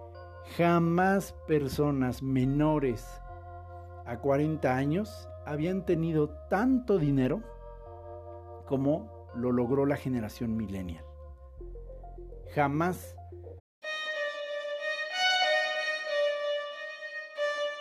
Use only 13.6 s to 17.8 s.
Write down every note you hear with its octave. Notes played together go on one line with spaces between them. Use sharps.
D#5
D5
D5
D#5
F#5
D#5
D#5
D5
D5
D#5
D5